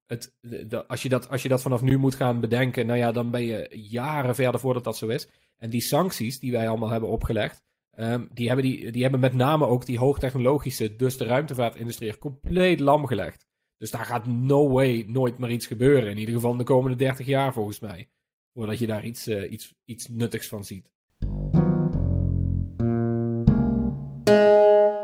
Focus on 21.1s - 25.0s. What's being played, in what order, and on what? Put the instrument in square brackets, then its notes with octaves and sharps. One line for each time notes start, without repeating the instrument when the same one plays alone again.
[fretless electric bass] G1
D#3 F3 F#3 B3
F1
A#2
C2 C#3 G#3 A#3
[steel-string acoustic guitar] G#3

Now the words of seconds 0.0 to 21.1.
Het, de, als, je dat, als je dat vanaf nu moet gaan bedenken, nou ja, dan ben je jaren verder voordat dat zo is. En die sancties die wij allemaal hebben opgelegd, um, die, hebben die, die hebben met name ook die hoogtechnologische, dus de ruimtevaartindustrie, compleet lam gelegd. Dus daar gaat no way nooit meer iets gebeuren. In ieder geval de komende 30 jaar volgens mij. Voordat je daar iets, uh, iets, iets nuttigs van ziet.